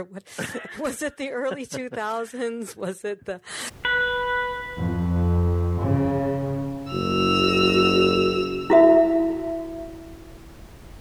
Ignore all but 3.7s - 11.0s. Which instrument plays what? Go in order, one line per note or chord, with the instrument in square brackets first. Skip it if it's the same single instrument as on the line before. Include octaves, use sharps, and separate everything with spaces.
[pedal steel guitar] B4
[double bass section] F2
C#3
[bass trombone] F#1 [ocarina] F#4 [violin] E6 F7
[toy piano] E4 F#4 E5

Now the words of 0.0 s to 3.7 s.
What, was it the early 2000s? Was it the